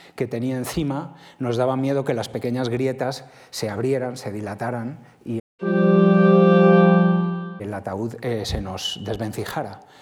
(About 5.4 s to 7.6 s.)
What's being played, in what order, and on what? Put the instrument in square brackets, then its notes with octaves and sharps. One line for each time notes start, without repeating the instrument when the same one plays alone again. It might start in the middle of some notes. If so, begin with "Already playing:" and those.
[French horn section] F3 G3 [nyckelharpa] G4